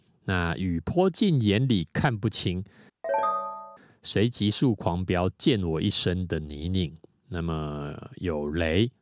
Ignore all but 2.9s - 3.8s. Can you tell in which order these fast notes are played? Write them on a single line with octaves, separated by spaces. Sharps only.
E5 C#5 A5 D5 D#6